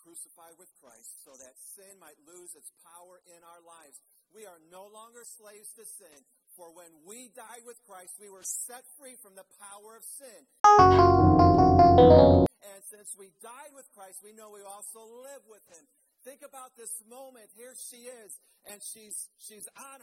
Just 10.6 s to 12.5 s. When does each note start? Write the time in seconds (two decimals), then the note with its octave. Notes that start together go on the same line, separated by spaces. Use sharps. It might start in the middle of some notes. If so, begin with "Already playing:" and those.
10.64 G#4
10.78 F#1 F#4
10.99 F4
11.18 F2 D#3
11.39 F4
11.58 F#1 F#4
11.79 F4
11.98 F2 D#3 B3
12.10 D#4
12.18 C#4